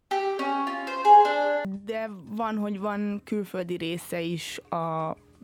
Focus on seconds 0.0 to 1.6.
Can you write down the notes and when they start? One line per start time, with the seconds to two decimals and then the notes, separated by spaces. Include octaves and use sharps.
0.11 G4
0.39 C#4
0.67 F4
0.87 C5
1.05 G#4
1.25 D4